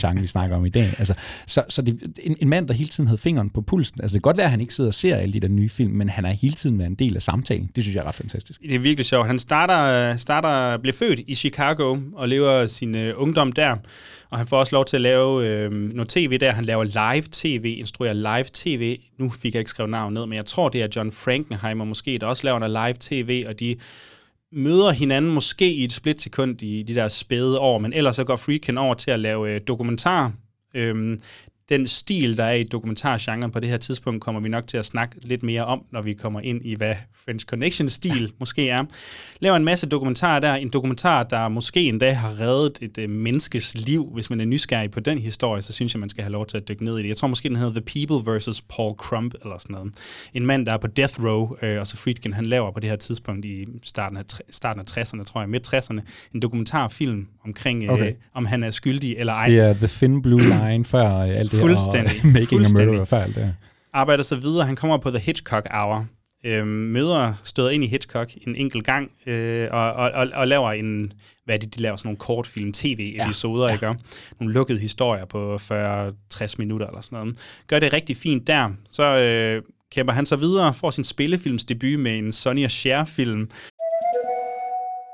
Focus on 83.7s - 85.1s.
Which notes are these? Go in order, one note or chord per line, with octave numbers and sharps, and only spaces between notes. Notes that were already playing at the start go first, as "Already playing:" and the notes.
E5
E5
F5
B4
F#5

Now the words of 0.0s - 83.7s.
vi snakker om i dag. Altså, så så det, en, en mand, der hele tiden havde fingeren på pulsen. Altså det kan godt være, at han ikke sidder og ser alle de der nye film, men han har hele tiden været en del af samtalen. Det synes jeg er ret fantastisk. Det er virkelig sjovt. Han starter, starter bliver født i Chicago og lever sin uh, ungdom der. Og han får også lov til at lave øh, noget tv der. Han laver live-tv, instruerer live-tv. Nu fik jeg ikke skrevet navn ned, men jeg tror, det er John Frankenheimer måske, der også laver noget live-tv, og de møder hinanden måske i et splitsekund i de der spæde år, men ellers så går Freakin over til at lave øh, dokumentar. Øhm, den stil, der er i dokumentargenren på det her tidspunkt, kommer vi nok til at snakke lidt mere om, når vi kommer ind i, hvad French Connection-stil måske er. Laver en masse dokumentarer der. En dokumentar, der måske endda har reddet et øh, menneskes liv. Hvis man er nysgerrig på den historie, så synes jeg, man skal have lov til at dykke ned i det. Jeg tror måske, den hedder The People vs. Paul Crump, eller sådan noget. En mand, der er på death row, øh, og så Friedkin, han laver på det her tidspunkt i starten af, starten af 60'erne, tror jeg, midt 60'erne, en dokumentarfilm omkring, øh, okay. øh, om han er skyldig eller ej. Det er The Thin Blue Line før alt det Fuldstændig. og Making Fuldstændig. a Murderer før alt det Arbejder så videre. Han kommer på The Hitchcock Hour, øh, møder, støder ind i Hitchcock en enkelt gang, øh, og, og, og, og laver en, hvad er det, de laver, sådan nogle kortfilm, tv-episoder, ja, ja. ikke? Nogle lukkede historier på 40-60 minutter eller sådan noget. Gør det rigtig fint der. Så øh, kæmper han så videre, får sin spillefilmsdebut med en Sonny Cher-film,